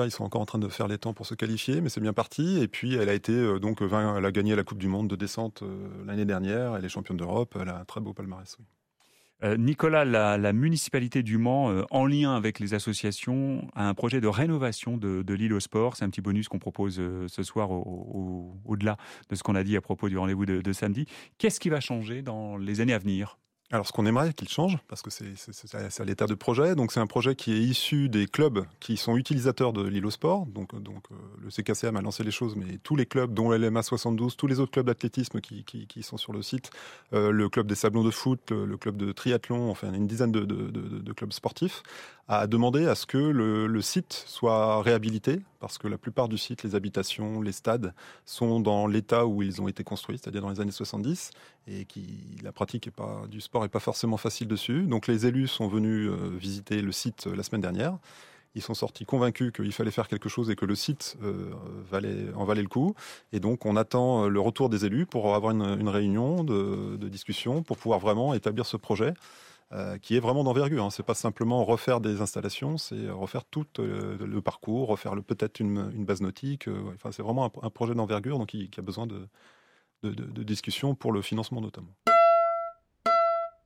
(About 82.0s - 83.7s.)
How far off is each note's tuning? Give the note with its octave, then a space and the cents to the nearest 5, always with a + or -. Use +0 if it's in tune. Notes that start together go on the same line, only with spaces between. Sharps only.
E5 +40
E5 +35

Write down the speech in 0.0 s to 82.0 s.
Ils sont encore en train de faire les temps pour se qualifier, mais c'est bien parti. Et puis elle a été donc 20, elle a gagné la Coupe du Monde de descente l'année dernière. Elle est championne d'Europe. Elle a un très beau palmarès. Oui. Euh, Nicolas, la, municipalité du Mans, euh, en lien avec les associations, a un projet de rénovation de, l'île au sport. C'est un petit bonus qu'on propose euh, ce soir au-delà de ce qu'on a dit à propos du rendez-vous de samedi. Qu'est-ce qui va changer dans les années à venir? Alors, ce qu'on aimerait qu'il change, parce que c'est à l'état de projet, donc c'est un projet qui est issu des clubs qui sont utilisateurs de l'île au sport. Donc, donc euh, le CKCM a lancé les choses, mais tous les clubs, dont l'LMA 72, tous les autres clubs d'athlétisme qui, qui, qui, sont sur le site, euh, le club des Sablons de foot, le, club de triathlon, enfin une dizaine de, de, de, clubs sportifs, a demandé à ce que le, le site soit réhabilité parce que la plupart du site, les habitations, les stades, sont dans l'état où ils ont été construits, c'est-à-dire dans les années 70, et qui la pratique est pas, du sport est pas forcément facile dessus. Donc les élus sont venus euh, visiter le site la semaine dernière. Ils sont sortis convaincus qu'il fallait faire quelque chose et que le site euh, valait, en valait le coup. Et donc, on attend le retour des élus pour avoir une, réunion de, discussion pour pouvoir vraiment établir ce projet. Euh, qui est vraiment d'envergure. Hein. C'est pas simplement refaire des installations, c'est refaire tout euh, le parcours, refaire peut-être une, base nautique. Euh, enfin, c'est vraiment un, projet d'envergure, donc qui, a besoin de, de, de, de discussions pour le financement notamment.